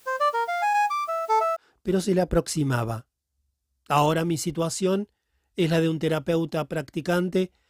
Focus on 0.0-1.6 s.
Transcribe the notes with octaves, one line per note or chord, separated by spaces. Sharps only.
C5
D5
A#4
F5
G#5
G#5
D6
E5
A4
E5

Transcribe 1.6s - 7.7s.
pero se le aproximaba. Ahora mi situación es la de un terapeuta practicante